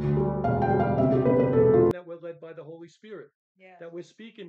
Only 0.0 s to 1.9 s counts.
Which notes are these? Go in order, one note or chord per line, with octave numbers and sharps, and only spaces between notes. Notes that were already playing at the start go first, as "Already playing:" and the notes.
Already playing: D2
G3
E1 F5
G5
G3
F5
C3 E5
G4
C3 B4
B4
E1 A4
F4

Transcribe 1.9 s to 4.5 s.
that we're led by the Holy Spirit, Yes. that we're speaking